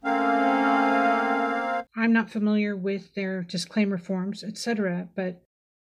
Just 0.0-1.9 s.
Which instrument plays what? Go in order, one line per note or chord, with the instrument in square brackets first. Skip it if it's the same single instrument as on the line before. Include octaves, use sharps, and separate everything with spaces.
[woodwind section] A3 C#4 [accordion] A#3 C4 F5